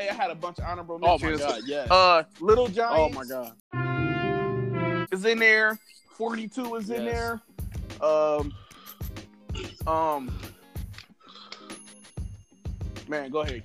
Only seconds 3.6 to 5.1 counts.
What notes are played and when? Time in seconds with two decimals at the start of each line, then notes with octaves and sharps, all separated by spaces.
3.73 C3 F4
3.98 D2
4.23 G3
4.48 B2
4.73 F3 E4